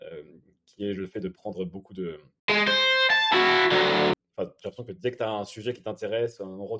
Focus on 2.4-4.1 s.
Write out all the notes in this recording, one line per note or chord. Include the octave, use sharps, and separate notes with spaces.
G#3
C5
A5
E4 F#4
D3 F#3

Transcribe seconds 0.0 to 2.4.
qui est le fait de prendre beaucoup de.